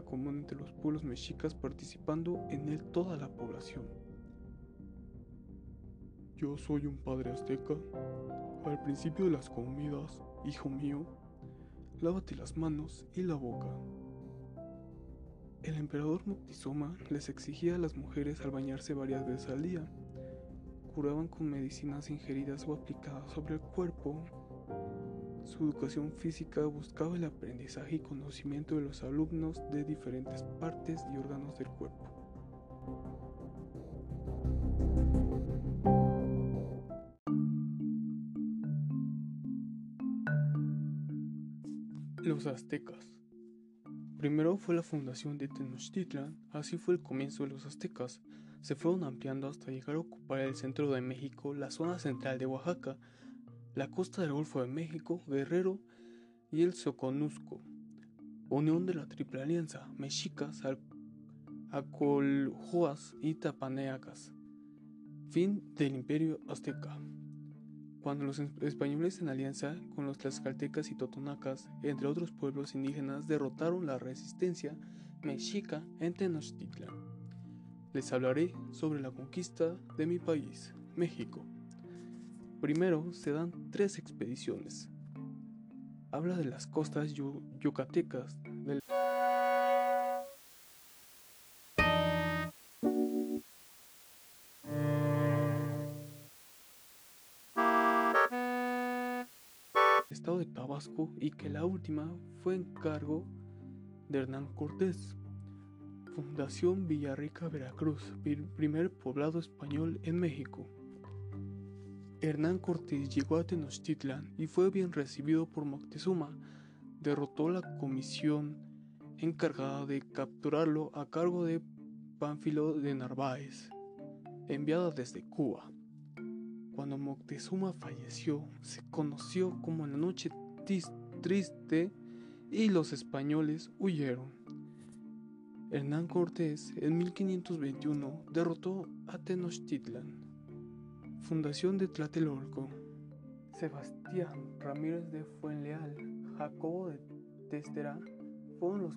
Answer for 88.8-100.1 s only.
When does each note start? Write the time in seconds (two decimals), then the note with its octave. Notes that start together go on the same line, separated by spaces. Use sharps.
88.90 B3 C#5 F#5
91.78 F2 E3 D4 D#4 D#5
92.83 A#3 D4 F#4
94.68 A#2 D3
97.57 A#3 E4 G4
98.13 G4 A4 A#4 C#5 D#5
98.31 B3
99.75 G4 A4 B4 D5 C#6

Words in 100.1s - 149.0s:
estado de Tabasco y que la última fue en cargo de Hernán Cortés. Fundación Villarrica, Veracruz, primer poblado español en México. Hernán Cortés llegó a Tenochtitlan y fue bien recibido por Moctezuma. Derrotó la comisión encargada de capturarlo a cargo de Pánfilo de Narváez enviada desde Cuba. Cuando Moctezuma falleció, se conoció como la noche triste y los españoles huyeron. Hernán Cortés en 1521 derrotó a Tenochtitlan. Fundación de Tlatelolco. Sebastián Ramírez de Fuenleal, Jacobo de Testera fueron los